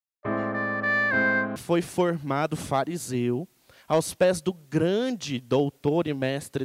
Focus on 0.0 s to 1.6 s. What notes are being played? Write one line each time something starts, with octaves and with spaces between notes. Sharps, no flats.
A2 G#3 C4 E4 D5
D5
D5
A2 G#3 C4 E4 C5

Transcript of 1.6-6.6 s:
foi formado fariseu aos pés do grande doutor e mestre